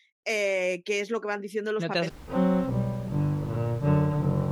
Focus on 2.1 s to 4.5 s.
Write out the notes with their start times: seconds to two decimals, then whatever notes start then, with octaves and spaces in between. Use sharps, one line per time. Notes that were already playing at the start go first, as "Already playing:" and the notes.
2.29 F#3 C4
2.68 B1 G3
3.09 G1 D3
3.44 A#2
3.81 F#2 D3
4.19 F#1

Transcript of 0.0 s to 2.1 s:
eh, qué es lo que van diciendo los no papeles.